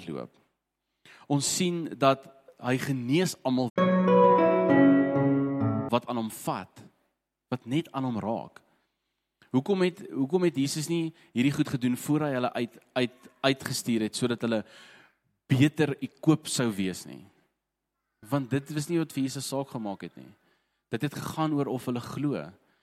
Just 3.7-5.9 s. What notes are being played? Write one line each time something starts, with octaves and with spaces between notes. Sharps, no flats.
F#3 C#5
B4
F#3
E4
C#3 C#4
C#3
A2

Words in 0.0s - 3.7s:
loop. Ons sien dat hy genees almal